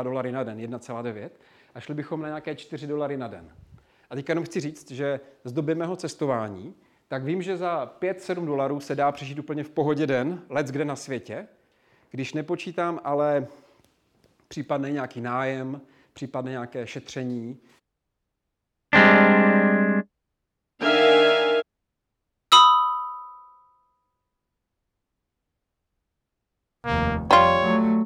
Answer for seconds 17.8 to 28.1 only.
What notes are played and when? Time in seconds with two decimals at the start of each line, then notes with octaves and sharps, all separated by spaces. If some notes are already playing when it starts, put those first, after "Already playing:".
18.93 G3 G#3 C4 D4
20.81 D#3 D4 A#4 E5 F5 G#5
22.52 B5 D#6 E6
26.85 F1 D#2 A#3
27.31 F2 G3 F4 C#5
27.62 F#3 A3